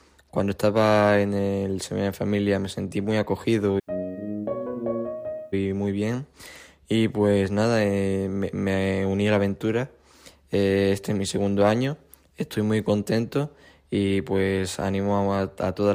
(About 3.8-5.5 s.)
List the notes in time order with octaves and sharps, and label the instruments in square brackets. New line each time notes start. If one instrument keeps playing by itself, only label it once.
[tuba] F#2 [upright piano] D#5
[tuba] G#2
[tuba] B2 [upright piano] C#5
[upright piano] B4
[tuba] A#2
[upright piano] C#5
D#5
D#5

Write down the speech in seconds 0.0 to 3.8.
Cuando estaba en el seminario en familia me sentí muy acogido